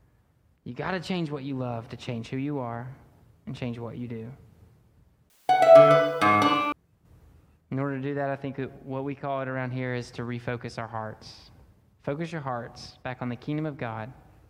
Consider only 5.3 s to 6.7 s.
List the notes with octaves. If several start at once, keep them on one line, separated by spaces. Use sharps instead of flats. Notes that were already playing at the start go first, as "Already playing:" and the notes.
F#5
E5
D3
B4
G#2
D4